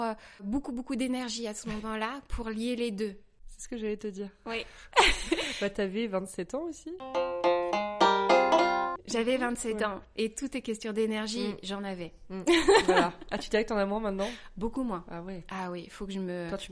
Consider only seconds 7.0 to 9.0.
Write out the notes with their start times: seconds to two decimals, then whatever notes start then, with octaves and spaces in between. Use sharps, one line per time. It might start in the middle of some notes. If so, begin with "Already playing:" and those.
Already playing: C4
7.15 F3
7.44 F3
7.73 G#3
8.01 G3 G4 A#4
8.29 C4 F4 G#4
8.52 E4
8.58 G3 F4